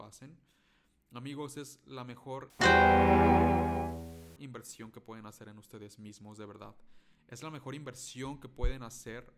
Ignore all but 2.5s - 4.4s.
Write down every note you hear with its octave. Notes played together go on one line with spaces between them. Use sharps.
E2 G3 F#4 C5 G5 G#5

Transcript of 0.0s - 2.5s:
hacen. Amigos, es la mejor